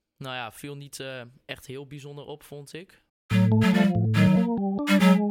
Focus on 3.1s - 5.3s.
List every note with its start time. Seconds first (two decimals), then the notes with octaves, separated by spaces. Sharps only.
3.31 A2 F#3
3.52 A3
3.62 F#3
3.73 F3 G3
3.95 A2
4.15 D#3 F#3
4.37 A#3
4.58 G3
4.79 D4
4.88 G3
5.00 F#3 G#3